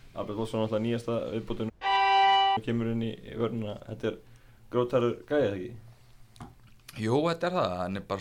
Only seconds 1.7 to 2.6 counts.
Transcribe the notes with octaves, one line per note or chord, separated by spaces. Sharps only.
G4 B5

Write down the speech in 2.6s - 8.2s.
og kemur inn í vörnuna þetta er grótarur gæðið ekki? Jú, þetta er það. Er bara